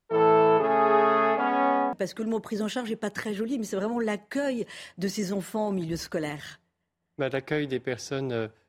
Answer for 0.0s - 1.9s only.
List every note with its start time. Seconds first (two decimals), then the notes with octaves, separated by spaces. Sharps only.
0.11 A2 E3 A4
0.59 C#3 A3 G#4
1.38 G#3 B3 C#4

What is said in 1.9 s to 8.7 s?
Parce que le mot prise en charge n'est pas très joli, mais c'est vraiment l'accueil de ces enfants au milieu scolaire. Bah, l'accueil des personnes